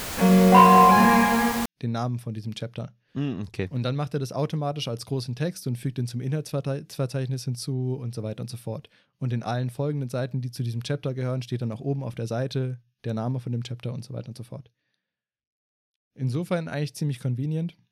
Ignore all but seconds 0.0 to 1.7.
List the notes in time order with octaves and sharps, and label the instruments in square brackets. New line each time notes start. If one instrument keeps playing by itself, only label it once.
[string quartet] F#3 A#3
[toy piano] F#5 B5 C6
[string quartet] A#3 G#5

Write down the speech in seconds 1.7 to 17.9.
den Namen von diesem Chapter. Mm, okay. Und dann macht er das automatisch als großen Text und fügt den zum Inhaltsverzeichnis hinzu und so weiter und so fort. Und in allen folgenden Seiten, die zu diesem Chapter gehören, steht dann auch oben auf der Seite der Name von dem Chapter und so weiter und so fort. Insofern eigentlich ziemlich convenient,